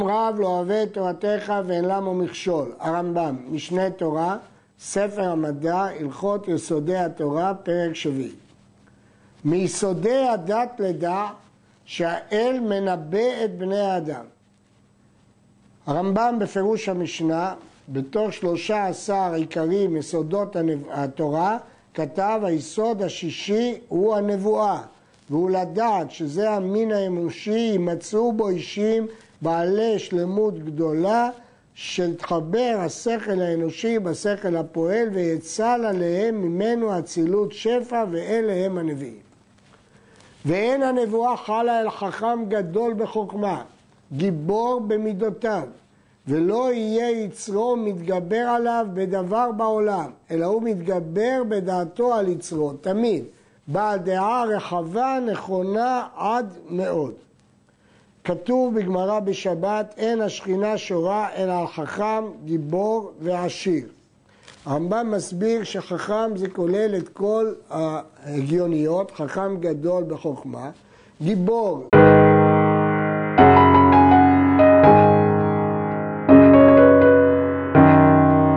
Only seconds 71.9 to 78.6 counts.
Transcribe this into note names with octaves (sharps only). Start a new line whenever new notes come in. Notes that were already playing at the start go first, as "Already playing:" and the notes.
G#2 D#3 B4
F#2 C#3 F#5
B5
B5
G#5
F#5
D#5
G#2 D#3 G#5
F#2 C#3 D#5
C#5
D#5
C#5
B4
B4
F#2 D#3